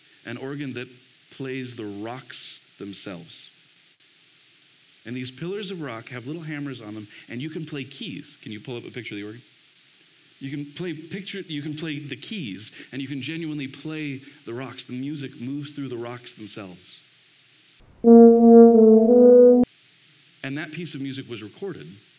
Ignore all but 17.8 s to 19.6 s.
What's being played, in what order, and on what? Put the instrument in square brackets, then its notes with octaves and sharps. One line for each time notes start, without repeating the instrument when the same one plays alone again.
[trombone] A#3
A#3
A3
B3